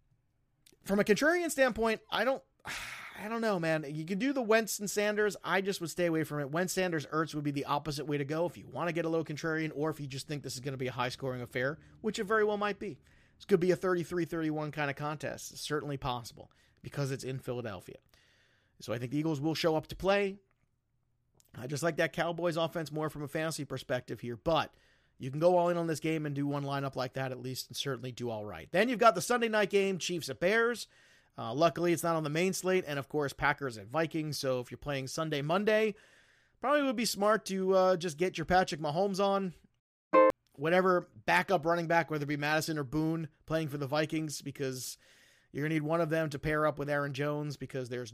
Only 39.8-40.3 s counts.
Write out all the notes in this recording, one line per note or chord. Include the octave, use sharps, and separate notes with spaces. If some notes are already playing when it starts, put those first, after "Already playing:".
D#4 A4 C5